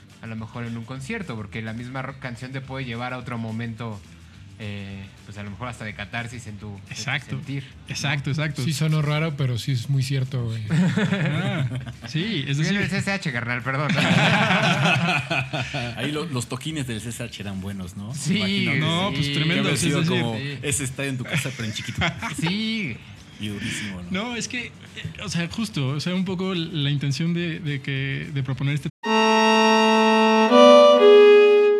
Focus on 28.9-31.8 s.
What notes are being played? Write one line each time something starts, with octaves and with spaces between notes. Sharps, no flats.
A3 A#5
B3 D5
G#4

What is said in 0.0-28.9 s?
a lo mejor en un concierto, porque la misma canción te puede llevar a otro momento, eh, pues a lo mejor hasta de catarsis en tu, en tu Exacto. sentir. Exacto, exacto. Sí sonó raro, pero sí es muy cierto, güey. Ah, sí, es decir, el CSH, carnal, perdón. Ahí lo- los toquines del CSH eran buenos, ¿no? Sí, Imagino no, sí. pues tremendo, haber es decir, como sí. ese estadio en tu casa, pero en chiquito. sí. Y durísimo, ¿no? No, es que, eh, o sea, justo, o sea, un poco la intención de, de que, de proponer este